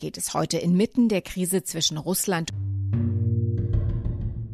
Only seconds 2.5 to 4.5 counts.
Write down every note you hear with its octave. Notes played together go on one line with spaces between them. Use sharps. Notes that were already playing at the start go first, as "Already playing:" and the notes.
Already playing: G2
A#2
F2
A2
A2
A2
A2